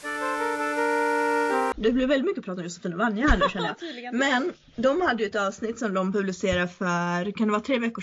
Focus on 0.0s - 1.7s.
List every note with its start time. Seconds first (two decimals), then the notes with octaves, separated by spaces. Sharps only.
0.03 D4 A4 D5
0.21 C5
0.39 A#4
0.59 A4
0.77 A#4
1.49 C4 G4